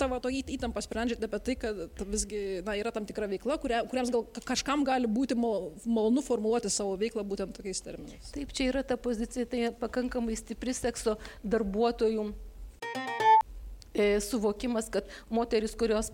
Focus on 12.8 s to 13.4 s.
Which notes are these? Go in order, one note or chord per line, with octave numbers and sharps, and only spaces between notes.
A#3
C4
A#3
A3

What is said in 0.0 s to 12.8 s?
tą va to įtampą sprendžiate apie tai, kad visgi na, yra tam tikra veikla, kuria, kuriems gal kažkam gali būti malonu formuluoti savo veiklą būtent tokiais terminais. Taip, čia yra ta pozicija, tai pakankamai stipri sekso darbuotojų